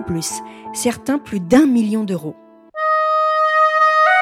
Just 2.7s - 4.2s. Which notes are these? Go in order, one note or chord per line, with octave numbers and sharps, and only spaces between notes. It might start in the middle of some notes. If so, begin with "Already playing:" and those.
D#5
D#5
F#5